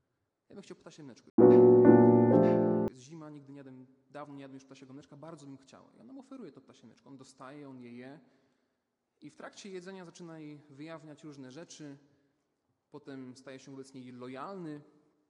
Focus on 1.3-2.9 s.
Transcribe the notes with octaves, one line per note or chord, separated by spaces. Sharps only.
A#2 F#3 B3 D4 F#4
A#2 F#3 B3 D4 F#4
F3 A3 D4 G4 C5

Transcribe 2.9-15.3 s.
Jest zima, nigdy nie jadłem, dawno nie jadłem już ptasiego mleczka, bardzo bym chciał. I ona mu oferuje to ptasie mleczko. On dostaje, on je je. I w trakcie jedzenia zaczyna jej wyjawniać różne rzeczy. Potem staje się wobec niej lojalny.